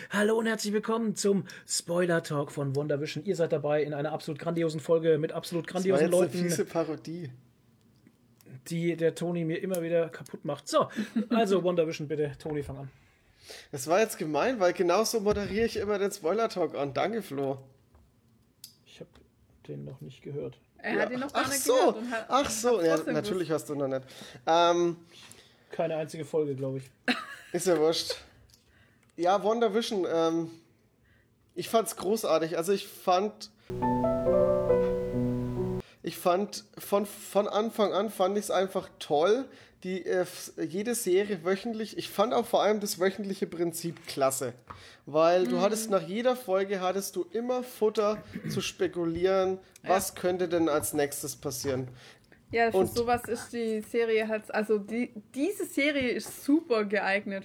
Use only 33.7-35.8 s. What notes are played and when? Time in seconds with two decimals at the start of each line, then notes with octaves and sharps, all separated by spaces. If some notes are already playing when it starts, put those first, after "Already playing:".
Already playing: B2 F#3
33.82 B2 A5
34.04 E5
34.26 F#3 C5
34.33 D5
34.40 C5
34.47 D5
34.69 F#3 B4
35.13 B2
35.57 F#3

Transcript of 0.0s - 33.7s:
Hallo und herzlich willkommen zum Spoiler Talk von WandaVision. Ihr seid dabei in einer absolut grandiosen Folge mit absolut das war grandiosen jetzt eine Leuten, fiese Parodie. die der Toni mir immer wieder kaputt macht. So, also WandaVision bitte. Toni, fang an. Das war jetzt gemein, weil genauso moderiere ich immer den Spoiler-Talk an. Danke, Flo. Ich habe den noch nicht gehört. er hat ihn noch gar Ach nicht so, gehört. und hat- ach so, ja, natürlich hast du noch nicht. Ähm, Keine einzige Folge, glaube ich. ist ja wurscht. Ja, WandaVision, ähm, ich fand's großartig. Also ich fand,